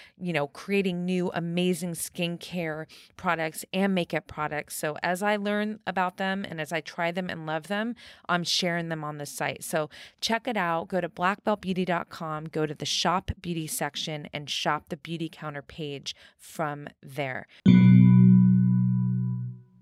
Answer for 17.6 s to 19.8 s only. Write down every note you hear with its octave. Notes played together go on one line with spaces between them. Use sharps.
B2 F#3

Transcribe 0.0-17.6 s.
you know, creating new amazing skincare products and makeup products. So as I learn about them, them and as I try them and love them, I'm sharing them on the site. So check it out. Go to blackbeltbeauty.com, go to the shop beauty section and shop the Beautycounter page from there.